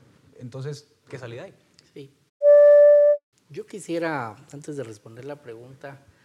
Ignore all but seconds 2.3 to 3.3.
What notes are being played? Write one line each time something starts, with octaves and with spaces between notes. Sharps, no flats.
D5